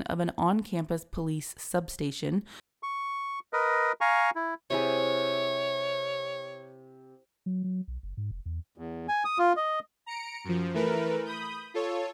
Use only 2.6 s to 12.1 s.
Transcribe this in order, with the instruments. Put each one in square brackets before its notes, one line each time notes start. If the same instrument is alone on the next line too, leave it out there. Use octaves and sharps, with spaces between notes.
[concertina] C#6
A#4 B4 D#5
F5 G#5 A#5 C#6
E4
[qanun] C3 E4 G#4 [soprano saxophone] C#5
[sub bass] F#3
F#3
B1
F#1
G#2
F1
E2
[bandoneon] E2
G#5
D#6
F4
D#5
[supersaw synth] A#5 C#7 D7
F#2 F3
E3 A3 A#4 B4
B5 D#6 G6
F4 A4 C#5